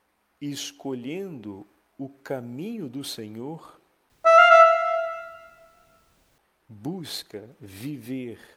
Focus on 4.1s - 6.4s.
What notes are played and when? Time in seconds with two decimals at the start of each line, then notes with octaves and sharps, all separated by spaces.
4.26 E5
4.38 F5
4.50 E5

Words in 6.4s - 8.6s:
busca viver